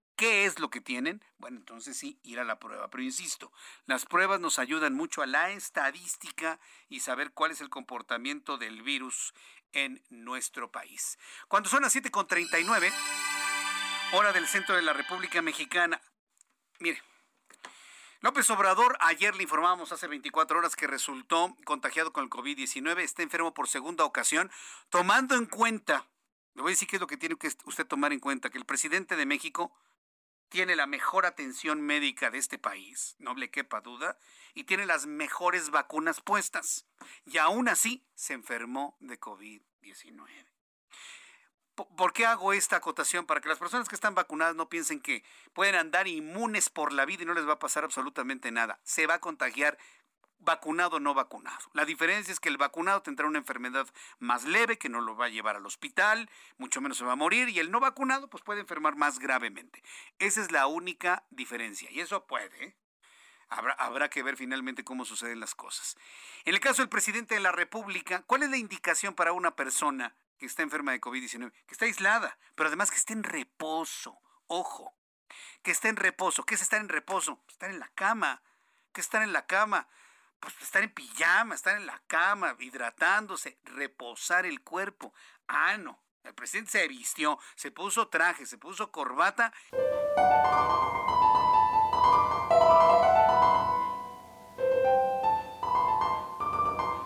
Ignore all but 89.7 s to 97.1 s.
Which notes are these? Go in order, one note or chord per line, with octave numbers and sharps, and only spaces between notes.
C5
D5
D5
F#5
A5
C6
D6
C6
C6
C6
C6
B5
A5
B5
A5
A5
B5
C6
D6
C6
E5
B5
D6
C6
E5
F#5
A5
B5
C6
B5
C5
C5
G5
A5
B5
C6
A5
C6
D6
D6
D6
C6